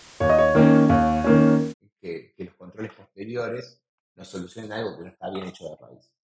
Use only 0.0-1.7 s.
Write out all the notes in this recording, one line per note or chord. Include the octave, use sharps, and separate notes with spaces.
D#2 C#5
D#5
C#5
D#3 A#3 C#4
D#2
D#3 A#3 C#4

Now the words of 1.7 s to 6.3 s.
que, los controles posteriores nos solucionen algo que no está bien hecho de raíz.